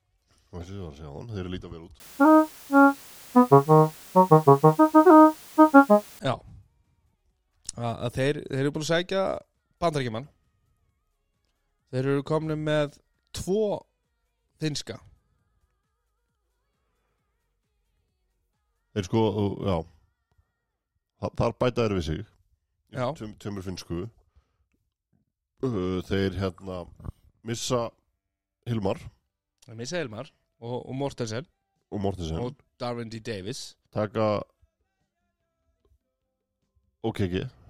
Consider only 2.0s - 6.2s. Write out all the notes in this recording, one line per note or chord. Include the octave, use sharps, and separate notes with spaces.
C#4
D#4
C#4
B3
C#3
D#3
F#3
D#3
C#3
D#3
D#4
D#4
F#4
D#4
D#4
C#4
G#3